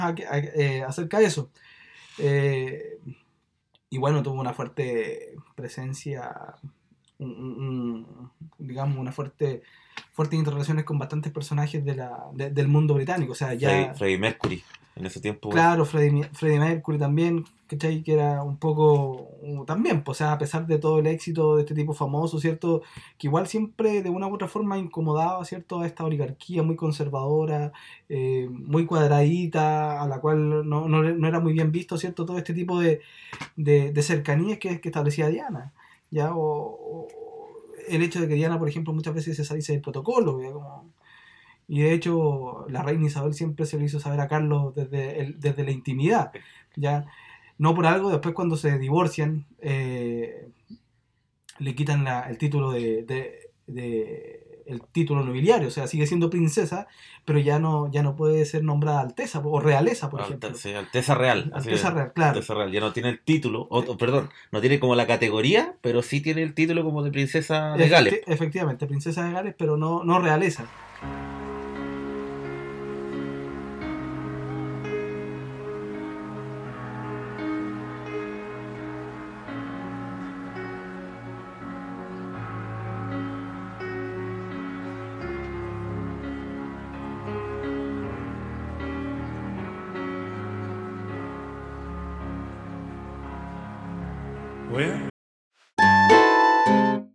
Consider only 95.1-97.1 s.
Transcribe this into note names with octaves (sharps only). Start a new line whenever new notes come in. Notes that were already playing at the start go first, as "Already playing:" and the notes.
G2 G#5 A5
D#4 E4 F#4 A4 B4 C5
C3 G#3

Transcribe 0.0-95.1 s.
a- a- eh, acerca de eso. Eh, y bueno, tuvo una fuerte presencia, un- un- un- digamos, una fuerte fuertes interrelaciones con bastantes personajes de la, de- del mundo británico. O sea, ya... Freddie, Freddie Mercury. En ese tiempo. Claro, Freddie, Freddie Mercury también, ¿cachai? Que era un poco, también, pues, o sea, a pesar de todo el éxito de este tipo famoso, ¿cierto? Que igual siempre de una u otra forma incomodaba, ¿cierto? A esta oligarquía muy conservadora, eh, muy cuadradita, a la cual no, no, no era muy bien visto, ¿cierto? Todo este tipo de, de, de cercanías que, que establecía Diana, ¿ya? O, o el hecho de que Diana, por ejemplo, muchas veces se saliese del protocolo, y de hecho, la reina Isabel siempre se lo hizo saber a Carlos desde, el- desde la intimidad. ¿ya? No por algo, después cuando se divorcian, eh, le quitan la- el título de, de- de- el título nobiliario. O sea, sigue siendo princesa, pero ya no, ya no puede ser nombrada alteza o realeza, por ejemplo. Sí, Alteza Real. Alteza real, claro. Alteza Real. Ya no tiene el título, o- o, perdón, no tiene como la categoría, pero sí tiene el título como de princesa de Efecti- Gales. Efectivamente, princesa de Gales, pero no, no realeza. When